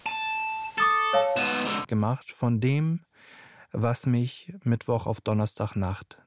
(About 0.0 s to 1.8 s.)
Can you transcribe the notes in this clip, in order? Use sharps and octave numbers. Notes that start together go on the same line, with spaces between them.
A5
A4 D6 D#6 A6
C#5 F5 A5
G#2 B3 E7
G#2 D3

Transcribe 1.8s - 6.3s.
gemacht von dem, was mich Mittwoch auf Donnerstagnacht